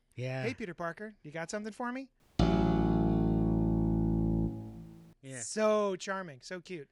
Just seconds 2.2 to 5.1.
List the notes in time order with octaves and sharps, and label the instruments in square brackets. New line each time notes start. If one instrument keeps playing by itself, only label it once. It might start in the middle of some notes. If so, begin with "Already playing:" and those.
[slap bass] A1 F#3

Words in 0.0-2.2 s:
Yeah, Hey, Peter Parker, you got something for me?